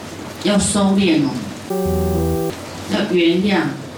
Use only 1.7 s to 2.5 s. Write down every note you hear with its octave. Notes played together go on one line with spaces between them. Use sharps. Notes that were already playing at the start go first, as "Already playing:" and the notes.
Already playing: F#3 G4
E2
E3